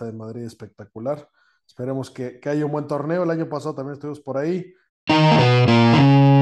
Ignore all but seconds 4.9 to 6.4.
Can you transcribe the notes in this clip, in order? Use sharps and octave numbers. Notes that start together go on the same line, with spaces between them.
D#3 D#4
A#3
B2 B3
A#2 A#3
D#3
C#3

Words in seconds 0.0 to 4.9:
de Madrid espectacular. Esperemos que, que, haya un buen torneo. El año pasado también estuvimos por ahí.